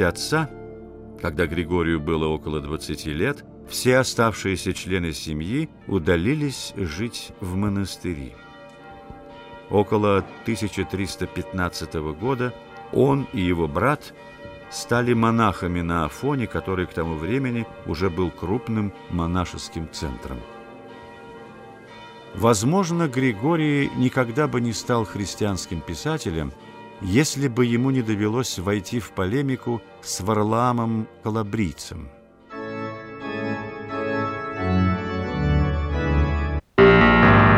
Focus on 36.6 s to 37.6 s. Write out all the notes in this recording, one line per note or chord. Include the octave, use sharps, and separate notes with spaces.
A#1 G4
A#1
G#1